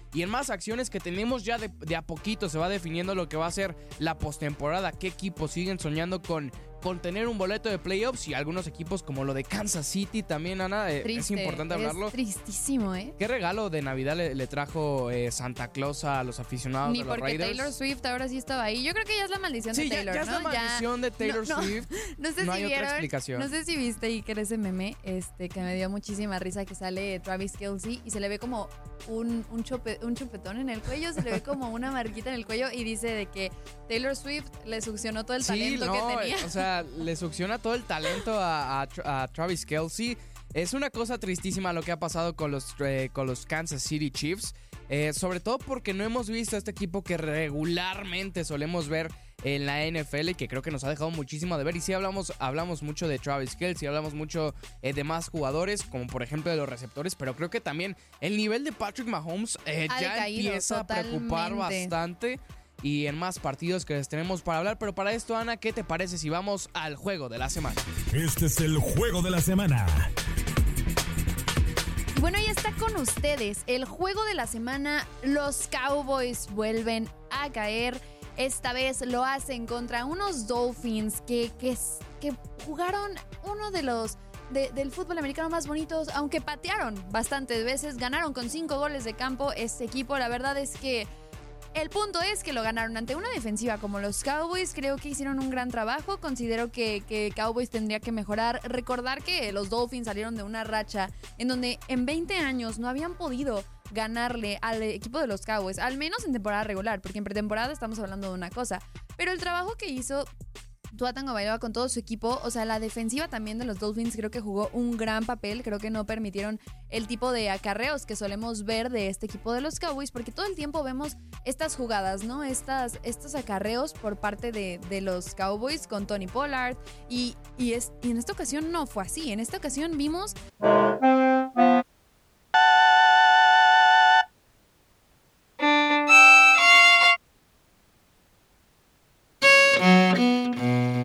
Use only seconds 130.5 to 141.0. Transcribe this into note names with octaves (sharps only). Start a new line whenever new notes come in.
D#2 A2 C3 G#3
C4
F3 B3
F#5 A5
D4
G5 E6
F5 C#6
C#5
F#3
B3
B2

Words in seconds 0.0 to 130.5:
Y en más acciones que tenemos ya de, de a poquito se va definiendo lo que va a ser la postemporada. ¿Qué equipos siguen soñando con, con tener un boleto de playoffs? Y algunos equipos como lo de Kansas City también, Ana, eh, es importante hablarlo. Es tristísimo, ¿eh? ¿Qué regalo de Navidad le, le trajo eh, Santa Claus a los aficionados Ni de los porque Raiders? Taylor Swift ahora sí estaba ahí. Yo creo que ya es la maldición Sí, de ya- Taylor, ya es ¿no? la maldición de Taylor no, Swift. No sé No si hay otra explicación. No sé si viste y que ese meme, este, que me dio muchísima risa que sale Travis Kelsey y se le ve como un, un, chope- un chupetón en el cuello, se le ve como una marquita en el cuello y dice de que Taylor Swift le succionó todo el Sí, talento que tenía. o sea, sea, le succiona todo el talento a, a, a Travis Kelsey. Es una cosa tristísima lo que ha pasado con los, eh, con los Kansas City Chiefs. Eh, sobre todo porque no hemos visto a este equipo que regularmente solemos ver en la NFL y que creo que nos ha dejado muchísimo de ver. Y sí hablamos, hablamos mucho de Travis Kelsey, hablamos mucho eh, de más jugadores, como por ejemplo de los receptores, pero creo que también el nivel de Patrick Mahomes ya empieza a preocupar bastante y en más partidos que les tenemos para hablar. Pero para esto, Ana, ¿qué te parece si vamos al juego de la semana? Este es el juego de la semana. Bueno, ya está con ustedes el juego de la semana. Los Cowboys vuelven a caer. Esta vez lo hacen contra unos Dolphins que, que, que jugaron uno de los del fútbol americano más bonitos, aunque patearon bastantes veces, ganaron con cinco goles de campo este equipo. La verdad es que el punto es que lo ganaron ante una defensiva como los Cowboys. Creo que hicieron un gran trabajo. Considero que, Cowboys tendría que mejorar. Recordar que los Dolphins salieron de una racha en donde en 20 años no habían podido ganarle al equipo de los Cowboys, al menos en temporada regular, porque en pretemporada estamos hablando de una cosa. Pero el trabajo que hizo Tua Bailoa con todo su equipo. O sea, la defensiva también de los Dolphins creo que jugó un gran papel. Creo que no permitieron el tipo de acarreos que solemos ver de este equipo de los Cowboys, porque todo el tiempo vemos estas jugadas, ¿no? Estas, estos acarreos por parte de, los Cowboys con Tony Pollard. Y, y, es, y en esta ocasión no fue así. En esta ocasión vimos